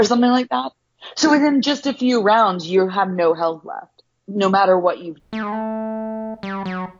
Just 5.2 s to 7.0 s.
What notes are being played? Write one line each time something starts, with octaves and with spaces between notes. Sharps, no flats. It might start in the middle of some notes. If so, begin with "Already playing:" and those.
A3
G#3
A3
G3
F#3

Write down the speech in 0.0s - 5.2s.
or something like that. So within just a few rounds, you have no health left, no matter what you've